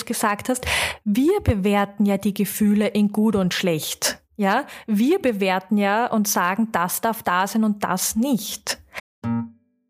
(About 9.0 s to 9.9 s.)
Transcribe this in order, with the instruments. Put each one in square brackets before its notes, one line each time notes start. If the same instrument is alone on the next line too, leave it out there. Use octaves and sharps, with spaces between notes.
[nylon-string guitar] A#2